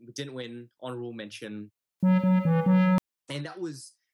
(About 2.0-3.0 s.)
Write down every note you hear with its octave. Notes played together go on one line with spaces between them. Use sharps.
F#3
F#3
E3
F#3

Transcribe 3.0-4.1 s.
and that was,